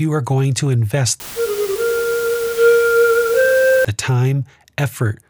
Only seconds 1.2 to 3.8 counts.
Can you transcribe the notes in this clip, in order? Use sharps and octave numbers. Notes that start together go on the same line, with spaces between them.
A#4
G#4
G#4
G4
A#4
A#4
C5